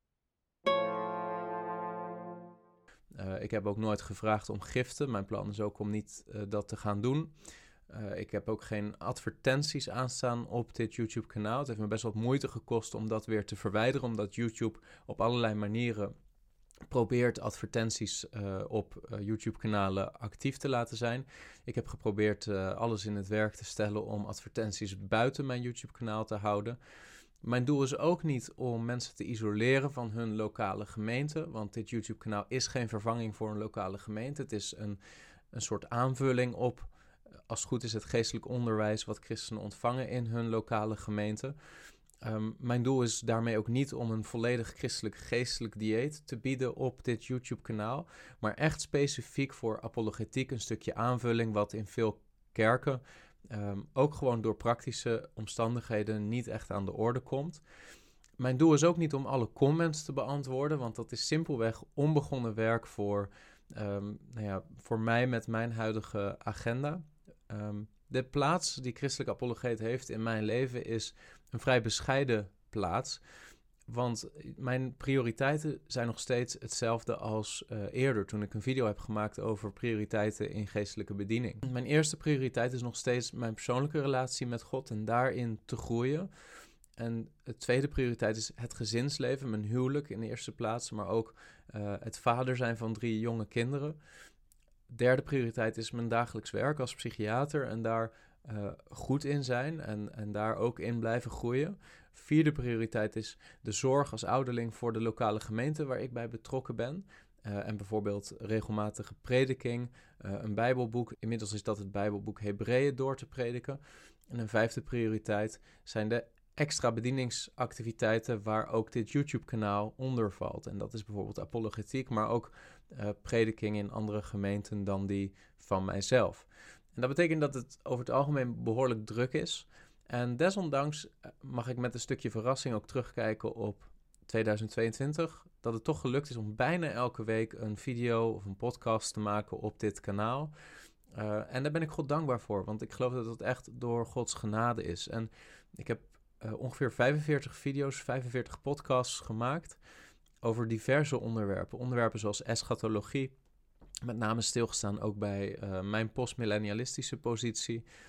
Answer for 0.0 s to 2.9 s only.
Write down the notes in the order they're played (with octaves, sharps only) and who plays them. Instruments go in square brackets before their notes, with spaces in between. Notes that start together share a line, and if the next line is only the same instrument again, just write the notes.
[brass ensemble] A2 F3 [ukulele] C#5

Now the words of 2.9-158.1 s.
Uh, ik heb ook nooit gevraagd om giften. Mijn plan is ook om niet dat te gaan doen. Uh, ik heb ook geen advertenties aanstaan op dit YouTube-kanaal. Het heeft me best wat moeite gekost om dat weer te verwijderen, omdat YouTube op allerlei manieren probeert advertenties uh, op uh, YouTube-kanalen actief te laten zijn. Ik heb geprobeerd alles in het werk te stellen om advertenties buiten mijn YouTube-kanaal te houden. Mijn doel is ook niet om mensen te isoleren van hun lokale gemeente, want dit YouTube-kanaal is geen vervanging voor een lokale gemeente. Het is een, een soort aanvulling op als goed is, het geestelijk onderwijs wat christenen ontvangen in hun lokale gemeente. Ehm, mijn doel is daarmee ook niet om een volledig christelijk geestelijk dieet te bieden op dit YouTube-kanaal, maar echt specifiek voor apologetiek een stukje aanvulling wat in veel kerken ehm, ook gewoon door praktische omstandigheden niet echt aan de orde komt. Mijn doel is ook niet om alle comments te beantwoorden, want dat is simpelweg onbegonnen werk voor, um, nou ja, voor mij met mijn huidige agenda. Um, de plaats die christelijk apologeet heeft in mijn leven is een vrij bescheiden plaats. Want mijn prioriteiten zijn nog steeds hetzelfde als uh, eerder, toen ik een video heb gemaakt over prioriteiten in geestelijke bediening. Mijn eerste prioriteit is nog steeds mijn persoonlijke relatie met God en daarin te groeien. En de tweede prioriteit is het gezinsleven, mijn huwelijk in de eerste plaats, maar ook uh, het vader zijn van drie jonge kinderen derde prioriteit is mijn dagelijks werk als psychiater en daar uh, goed in zijn en, en daar ook in blijven groeien. Vierde prioriteit is de zorg als ouderling voor de lokale gemeente waar ik bij betrokken ben. Uh, en bijvoorbeeld regelmatige prediking, uh, een Bijbelboek. Inmiddels is dat het Bijbelboek Hebreeën door te prediken. En een vijfde prioriteit zijn de extra bedieningsactiviteiten waar ook dit YouTube-kanaal onder valt. En dat is bijvoorbeeld apologetiek, maar ook uh, prediking in andere gemeenten dan die van mijzelf. En dat betekent dat het over het algemeen behoorlijk druk is. En desondanks eh, mag ik met een stukje verrassing ook terugkijken op 2022. Dat het toch gelukt is om bijna elke week een video of een podcast te maken op dit kanaal. Uh, en daar ben ik God dankbaar voor, want ik geloof dat het echt door Gods genade is. En ik heb uh, ongeveer 45 video's, 45 podcasts gemaakt over diverse onderwerpen. Onderwerpen zoals eschatologie, met name stilgestaan ook bij uh, mijn postmillennialistische positie.